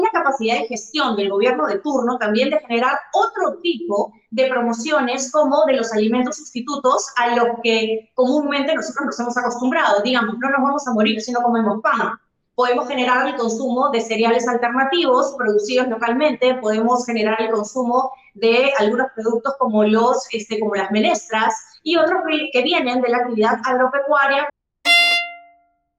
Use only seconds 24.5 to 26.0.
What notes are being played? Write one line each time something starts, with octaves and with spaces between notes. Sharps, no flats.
F5